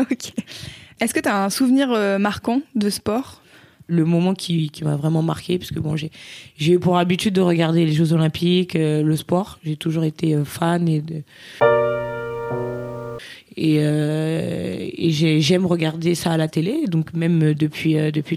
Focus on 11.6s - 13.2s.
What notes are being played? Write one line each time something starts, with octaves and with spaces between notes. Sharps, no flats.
B2 A#4 D5
B2